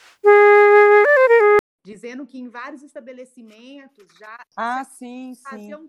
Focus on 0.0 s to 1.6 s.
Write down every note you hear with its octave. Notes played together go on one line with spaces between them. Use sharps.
G#4
D5
C5
A#4
G#4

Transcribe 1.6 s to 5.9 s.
dizendo que em vários estabelecimentos já ah, sim, faziam sim.